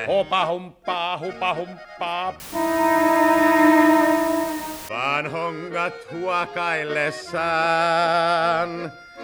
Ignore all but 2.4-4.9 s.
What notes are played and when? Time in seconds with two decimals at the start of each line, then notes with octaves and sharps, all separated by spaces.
2.55 D#4 E4